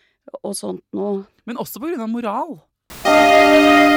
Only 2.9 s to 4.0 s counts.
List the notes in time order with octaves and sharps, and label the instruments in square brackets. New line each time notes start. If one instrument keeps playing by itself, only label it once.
[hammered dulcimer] D4 G4 [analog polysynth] D#5 [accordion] F5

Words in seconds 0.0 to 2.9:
og sånt noe. Men også på grunn av moral.